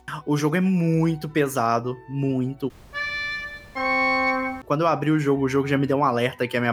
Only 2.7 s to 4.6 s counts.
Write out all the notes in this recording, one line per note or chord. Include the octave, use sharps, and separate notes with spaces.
D5
C4 C#6